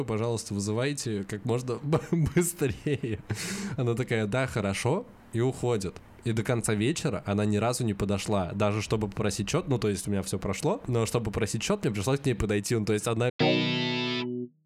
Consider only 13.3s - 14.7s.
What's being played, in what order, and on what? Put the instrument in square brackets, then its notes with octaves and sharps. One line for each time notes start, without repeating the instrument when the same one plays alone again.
[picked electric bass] B2 [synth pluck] D#3 F#3 [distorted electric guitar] E4 A4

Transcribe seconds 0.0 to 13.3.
пожалуйста, вызывайте как можно быстрее. Она такая, да, хорошо, и уходит. И до конца вечера она ни разу не подошла, даже чтобы попросить счет, ну, то есть у меня все прошло, но чтобы попросить счет, мне пришлось к ней подойти, ну, то есть она,